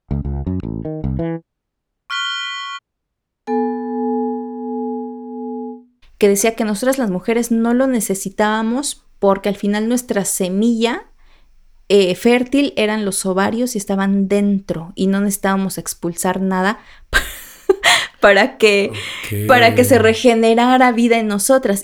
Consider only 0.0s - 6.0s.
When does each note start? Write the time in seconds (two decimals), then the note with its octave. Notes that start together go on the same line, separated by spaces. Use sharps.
0.11 C#2
0.25 C#2
0.47 F#2
0.63 A1
0.85 D#3
1.04 C2
1.19 E3
2.10 C#6 F6 F#6 B6 G7
3.47 B3 A4 G#5